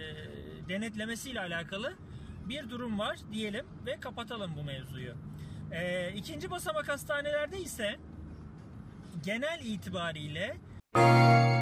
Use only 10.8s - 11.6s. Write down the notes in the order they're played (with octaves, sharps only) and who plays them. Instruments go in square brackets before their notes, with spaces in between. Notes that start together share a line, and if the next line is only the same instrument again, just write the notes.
[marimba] B2 [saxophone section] D#3 C#4 F4 [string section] A#3 F5 C#7